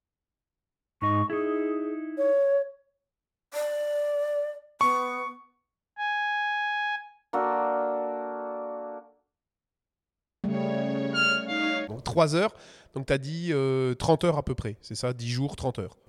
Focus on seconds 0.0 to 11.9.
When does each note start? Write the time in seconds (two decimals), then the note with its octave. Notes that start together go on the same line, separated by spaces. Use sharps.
1.02 G#2 D#4 D#5 C#6
1.30 D#4 E4 G#4
2.18 C#5
3.54 D5
4.81 B3 C#6
5.98 G#5
7.33 A#3 D4 F#4 A4
10.44 C#3 G3 A3 C#5
11.14 F6
11.48 D#4 C#5 F5